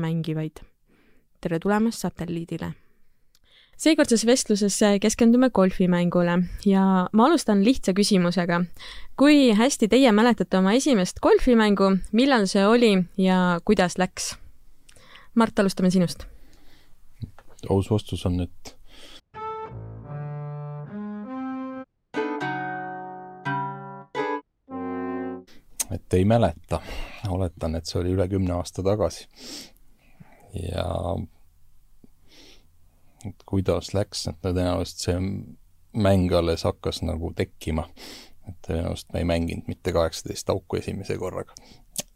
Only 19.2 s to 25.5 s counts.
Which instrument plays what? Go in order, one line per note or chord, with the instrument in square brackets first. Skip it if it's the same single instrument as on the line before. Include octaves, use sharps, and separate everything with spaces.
[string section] A4
A1
D3
G#3
C4
[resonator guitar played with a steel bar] B3 D4 D#4 A4
C#3 F#3 D#4 F#4
C#3 G3
D4 G#4 A4 B4
[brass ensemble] F#2 C4